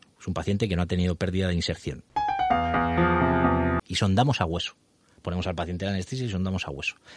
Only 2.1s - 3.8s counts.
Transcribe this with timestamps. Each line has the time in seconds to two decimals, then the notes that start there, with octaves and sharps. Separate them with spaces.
2.16 G#5
2.28 G5
2.39 F#5
2.50 E2 F5
2.74 E2
2.97 F3
3.21 C3
3.44 E2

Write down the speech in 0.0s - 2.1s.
Es un paciente que no ha tenido pérdida de inserción.